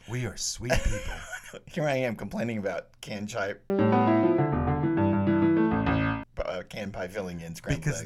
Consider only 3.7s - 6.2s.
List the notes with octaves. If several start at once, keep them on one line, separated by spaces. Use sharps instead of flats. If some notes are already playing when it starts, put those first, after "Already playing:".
Already playing: G3
A2
B3
E4
F3
D3
E1
D3
E3
G2
G2
E3
E3
A3
A1
A1